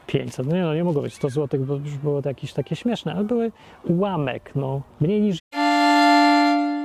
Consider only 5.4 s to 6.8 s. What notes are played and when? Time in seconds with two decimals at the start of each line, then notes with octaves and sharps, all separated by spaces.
5.54 D4 F5